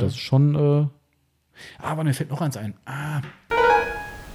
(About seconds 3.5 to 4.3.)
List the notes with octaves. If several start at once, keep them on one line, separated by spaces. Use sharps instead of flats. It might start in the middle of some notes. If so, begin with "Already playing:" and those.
A#4
B4
A#4
G#5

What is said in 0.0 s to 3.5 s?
Das ist schon. Äh ah, aber mir fällt noch eins ein. Ah,